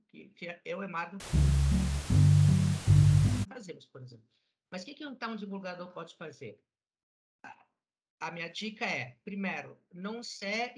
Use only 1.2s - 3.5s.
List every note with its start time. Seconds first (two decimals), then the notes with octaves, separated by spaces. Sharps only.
1.33 C#2 C#3 E3 G3
1.71 F#3 A3
2.10 A1 G2 D3 G3 B3
2.48 F#3 A3
2.87 A1 G2 D3
3.25 G3 B3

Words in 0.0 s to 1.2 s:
que, que eu e Mário